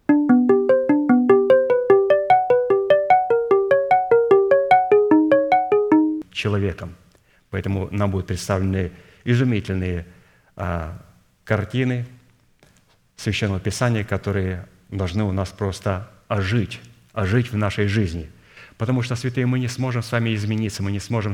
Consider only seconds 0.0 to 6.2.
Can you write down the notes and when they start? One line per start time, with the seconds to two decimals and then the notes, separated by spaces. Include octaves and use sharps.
0.09 D4
0.29 B3
0.49 G4
0.69 C5
0.89 D4
1.09 B3
1.30 G4
1.50 C5
1.70 B4
1.90 G4
2.10 D5
2.30 F#5
2.50 B4
2.70 G4
2.90 D5
3.10 F#5
3.30 A#4
3.51 G4
3.71 C#5
3.91 F#5
4.11 A#4
4.31 G4
4.51 C#5
4.71 F#5
4.92 G#4
5.11 D#4
5.32 C#5
5.52 F#5
5.72 G#4
5.92 D#4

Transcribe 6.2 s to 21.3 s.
человеком. Поэтому нам будут представлены изумительные а, картины Священного Писания, которые должны у нас просто ожить, ожить в нашей жизни– Потому что, святые, мы не сможем с вами измениться, мы не сможем